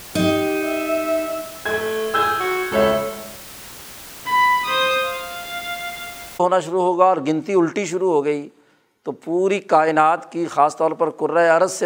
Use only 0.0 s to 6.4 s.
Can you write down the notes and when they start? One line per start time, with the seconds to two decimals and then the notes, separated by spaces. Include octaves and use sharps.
0.15 D#4 G4
0.64 E5
1.66 A3 G#6
2.14 G#4 E6 G6 G#6
2.40 F#4
2.71 C#2 A4 C#5 E5
4.26 B5
4.65 C5 D#6
5.04 F5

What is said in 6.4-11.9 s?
ہونا شروع ہوگا اور گنتی الٹی شروع ہو گئی، تو پوری کائنات کی خاص طور پر عرض سے